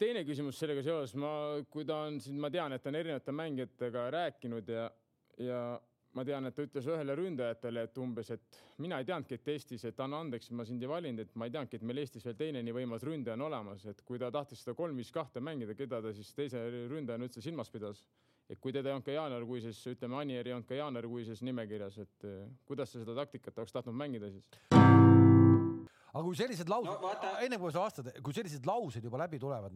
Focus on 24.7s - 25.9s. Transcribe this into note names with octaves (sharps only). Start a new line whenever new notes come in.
G#2 C3 E3